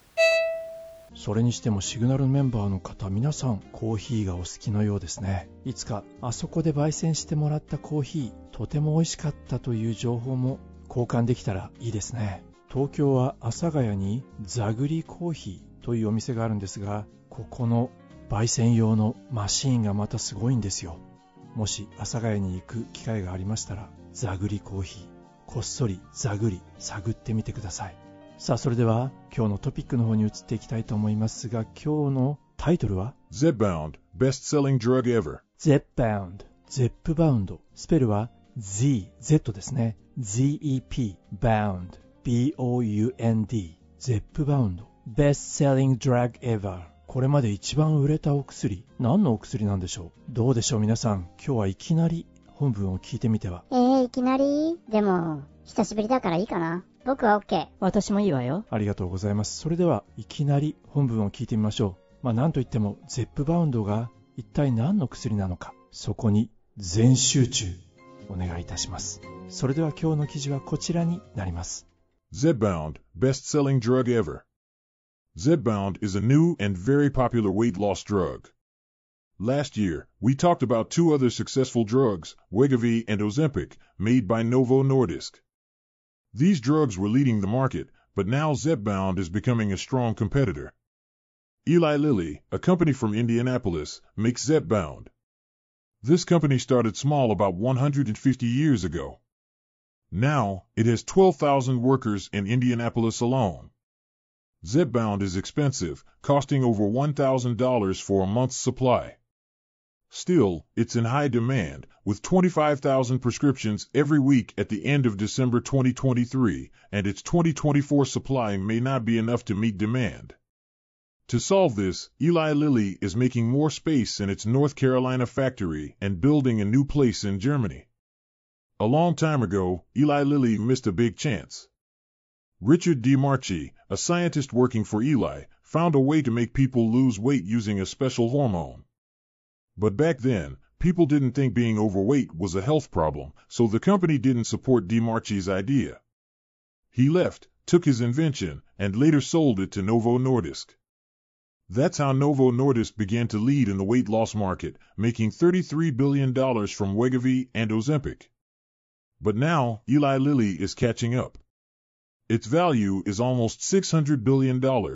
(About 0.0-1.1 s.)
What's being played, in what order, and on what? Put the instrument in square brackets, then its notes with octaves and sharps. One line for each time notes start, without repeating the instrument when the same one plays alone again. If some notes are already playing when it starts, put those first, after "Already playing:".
[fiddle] E5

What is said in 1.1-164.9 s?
それにしてもシグナルメンバーの方皆さんコーヒーがお好きのようですね。いつかあそこで焙煎してもらったコーヒーとても美味しかったという情報も交換できたらいいですね。東京は阿佐ヶ谷にザグリコーヒーというお店があるんですが、ここの焙煎用のマシーンがまたすごいんですよ。もし阿佐ヶ谷に行く機会がありましたら、ザグリコーヒー、こっそりザグリ探ってみてください。さあ、それでは今日のトピックの方に移っていきたいと思いますが、今日のタイトルは？Zipbound, best-selling drug ever. Zepbound、ゼップバウンド。スペルは Z、Z ですね。ZEP、bound、B-O-U-N-D、ゼップバウンド。Best selling drug ever。これまで一番売れたお薬。何のお薬なんでしょう？どうでしょう皆さん。今日はいきなり本文を聞いてみては。えー、いきなり？でも、久しぶりだからいいかな。僕は OK。私もいいわよ。ありがとうございます。それでは、いきなり本文を聞いてみましょう。まあ、なんといっても、ゼップバウンドが一体何の薬なのか。そこに全集中。お願いいたします。それでは今日の記事はこちらになります。Zipbound, best-selling drug ever. Zipbound is a new and very popular weight loss drug. Last year, we talked about two other successful drugs, Wegovy and Ozempic, made by Novo Nordisk. These drugs were leading the market, but now Zepbound is becoming a strong competitor. Eli Lilly, a company from Indianapolis, makes Zepbound. This company started small about 150 years ago. Now, it has 12,000 workers in Indianapolis alone. Zipbound is expensive, costing over $1,000 for a month's supply. Still, it's in high demand, with 25,000 prescriptions every week at the end of December 2023, and its 2024 supply may not be enough to meet demand. To solve this, Eli Lilly is making more space in its North Carolina factory and building a new place in Germany. A long time ago, Eli Lilly missed a big chance. Richard DiMarchi, a scientist working for Eli, found a way to make people lose weight using a special hormone. But back then, people didn't think being overweight was a health problem, so the company didn't support DiMarchi's idea. He left, took his invention, and later sold it to Novo Nordisk. That's how Novo Nordisk began to lead in the weight loss market, making $33 billion from Wegovy and Ozempic. But now, Eli Lilly is catching up. Its value is almost $600 billion,